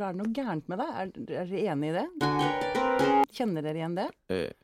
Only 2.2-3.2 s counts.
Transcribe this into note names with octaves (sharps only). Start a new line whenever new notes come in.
D3 F#4 G#5
A#4 B4 C#5 G5
D5
C4 A#4 B4
C#4 G#4 A#4 C5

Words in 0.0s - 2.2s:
Da er det noe gærent med deg. Er, er dere enig i det?